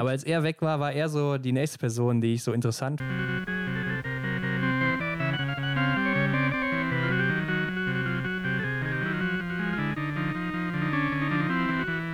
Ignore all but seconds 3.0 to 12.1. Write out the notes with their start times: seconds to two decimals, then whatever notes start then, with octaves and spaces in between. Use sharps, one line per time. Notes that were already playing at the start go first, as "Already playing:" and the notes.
Already playing: C3
3.10 F#3
3.19 F#4
3.28 F#3
3.47 F#3 G#4
3.67 C3
3.76 A4
3.83 G#4
3.86 C3 A4
4.04 C3 A#4
4.23 F#3 A#4
4.42 C3 A#4
4.63 C4
4.81 E3 C5
5.00 E3 D5
5.20 C#3 E5
5.33 F#5
5.39 C#3
5.48 F5
5.57 C#3
5.63 F#5
5.76 C4 F5
5.96 G3
6.06 C#5
6.15 C#3
6.33 C4 D5
6.51 C4 D5
6.62 C#5
6.72 E3
6.91 C3 B4
7.03 F4
7.10 F#3 F#4
7.19 G4
7.29 D#3
7.48 F#3 F#4
7.68 F#3
7.77 F#4
7.87 C3
7.95 F#4
8.06 F#3 F4
8.24 F#3 F#4
8.44 C3 G4
8.59 A4
8.63 C3 G#4
8.82 D#3 G#4
8.92 G4
9.01 F#3 E4
9.13 F4
9.21 F3 F#4
9.39 F3
9.50 F#4
9.59 G#3
9.73 F4
9.78 D3 E4
9.96 D3 D#4
10.16 F3 D#4
10.35 F3
10.54 F3
10.74 D3
10.81 D#4
10.93 C#4 D4
11.12 D3
11.21 D#4
11.31 F3 D4
11.40 D#4
11.49 C4 E4
11.69 E3
11.79 F#4
11.88 E3